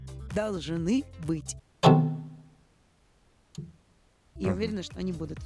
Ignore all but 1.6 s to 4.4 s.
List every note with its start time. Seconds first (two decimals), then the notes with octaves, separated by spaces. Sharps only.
1.83 B1 C3 D#3 F#4 A4 C5